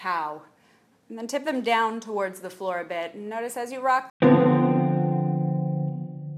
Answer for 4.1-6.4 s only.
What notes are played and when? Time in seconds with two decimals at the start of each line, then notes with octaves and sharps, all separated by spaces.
4.22 D3 F3 B3 C4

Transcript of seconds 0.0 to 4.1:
cow. And then tip them down towards the floor a bit. And notice as you rock